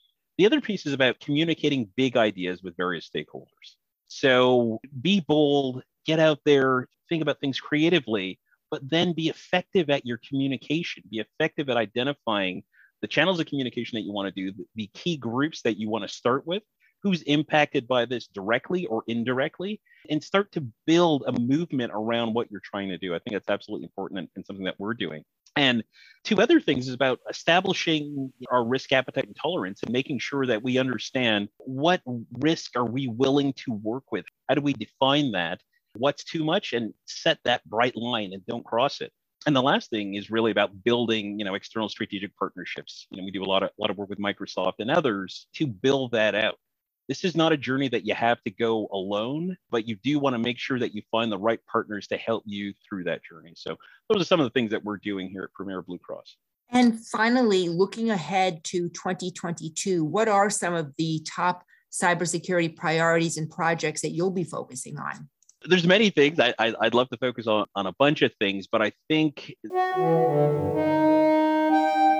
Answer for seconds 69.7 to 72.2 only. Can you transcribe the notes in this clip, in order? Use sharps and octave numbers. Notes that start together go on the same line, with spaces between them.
F#4
E3
D3
G2
D#4
G5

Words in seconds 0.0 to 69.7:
The other piece is about communicating big ideas with various stakeholders. So be bold, get out there, think about things creatively, but then be effective at your communication, be effective at identifying the channels of communication that you want to do, the key groups that you want to start with, who's impacted by this directly or indirectly, and start to build a movement around what you're trying to do. I think that's absolutely important and, and something that we're doing. And two other things is about establishing our risk appetite and tolerance and making sure that we understand what risk are we willing to work with? How do we define that? What's too much and set that bright line and don't cross it and the last thing is really about building you know external strategic partnerships you know we do a lot of a lot of work with microsoft and others to build that out this is not a journey that you have to go alone but you do want to make sure that you find the right partners to help you through that journey. So those are some of the things that we're doing here at Premera blue cross. And finally looking ahead to 2022 what are some of the top cybersecurity priorities and projects that you'll be focusing on? There's many things. I, I would love to focus on on a bunch of things, but I think